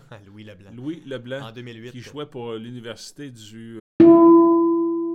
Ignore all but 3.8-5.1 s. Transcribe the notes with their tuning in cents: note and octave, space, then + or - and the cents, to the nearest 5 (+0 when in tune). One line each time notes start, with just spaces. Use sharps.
E4 +30